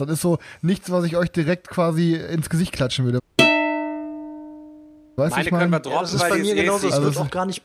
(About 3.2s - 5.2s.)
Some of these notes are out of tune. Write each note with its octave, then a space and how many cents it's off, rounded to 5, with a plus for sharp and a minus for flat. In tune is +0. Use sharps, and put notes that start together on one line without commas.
D#4 -40 E5 +0